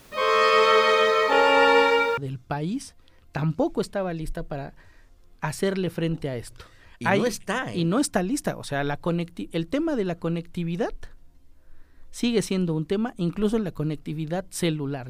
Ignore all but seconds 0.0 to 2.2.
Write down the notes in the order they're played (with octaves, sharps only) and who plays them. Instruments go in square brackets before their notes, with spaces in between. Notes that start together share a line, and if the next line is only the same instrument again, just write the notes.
[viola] A4 D#5 [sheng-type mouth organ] C5 C#6
[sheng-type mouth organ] C#4 A5 [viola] A#4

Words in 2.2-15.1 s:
del país tampoco estaba lista para hacerle frente a esto. Y no está. ¿eh? Y no está lista. O sea, la el tema de la conectividad sigue siendo un tema, incluso la conectividad celular,